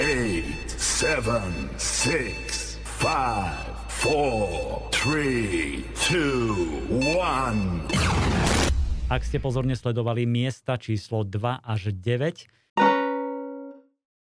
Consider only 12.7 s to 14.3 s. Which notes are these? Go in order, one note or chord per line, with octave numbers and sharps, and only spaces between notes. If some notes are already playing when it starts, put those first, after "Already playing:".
C#4 B4 A#5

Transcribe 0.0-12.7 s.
8, 7, 6, 5, 4, 3, 2, 1. Ak ste pozorne sledovali miesta číslo 2 až 9